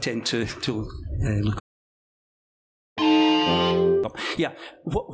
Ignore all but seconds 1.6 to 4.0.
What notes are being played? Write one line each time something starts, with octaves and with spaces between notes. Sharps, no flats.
D#4 F4 A4 A5
F2 C4 G4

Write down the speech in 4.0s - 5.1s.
up. Yeah, what,